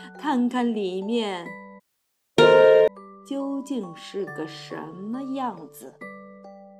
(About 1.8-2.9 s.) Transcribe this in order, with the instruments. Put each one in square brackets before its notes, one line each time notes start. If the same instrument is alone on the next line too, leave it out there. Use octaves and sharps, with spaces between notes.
[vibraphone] A4 D#5 [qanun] A#4 [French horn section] C5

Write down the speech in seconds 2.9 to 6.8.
究竟是个什么样子。